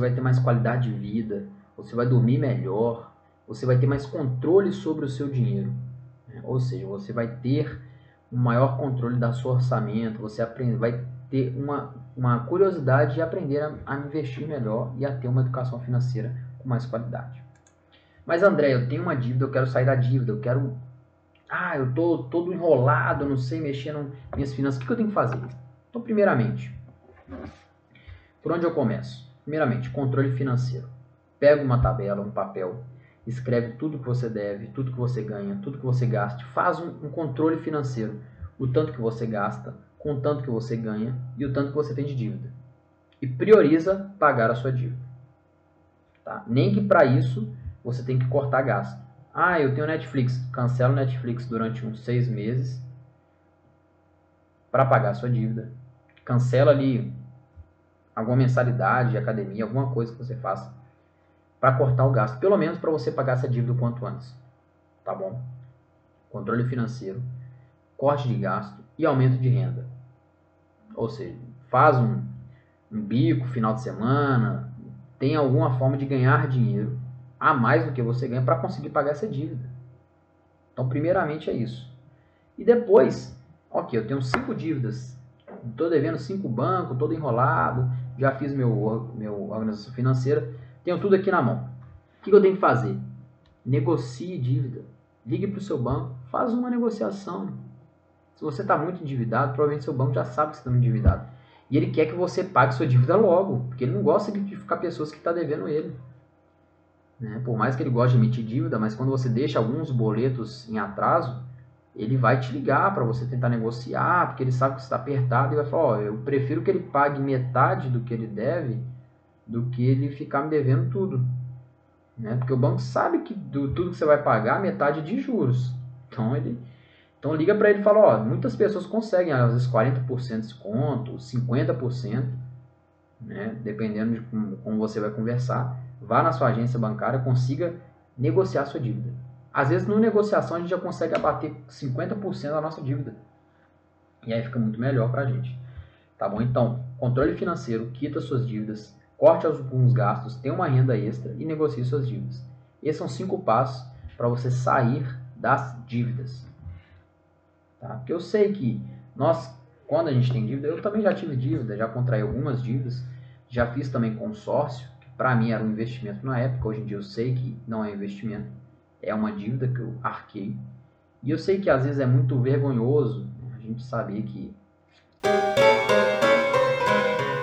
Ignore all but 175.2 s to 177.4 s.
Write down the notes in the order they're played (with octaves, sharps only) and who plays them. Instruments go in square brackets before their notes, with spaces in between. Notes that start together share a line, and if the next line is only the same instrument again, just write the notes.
[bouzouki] G#3 [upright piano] G4
[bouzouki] C#4 E4 A4
[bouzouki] G#3 [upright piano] C5
[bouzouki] C#4 E4 A4 [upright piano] C#5
[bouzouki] C#3 [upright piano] C5
[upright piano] B4
[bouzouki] E3 G#3 C4 [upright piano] C5
[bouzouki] C#3 [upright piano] B4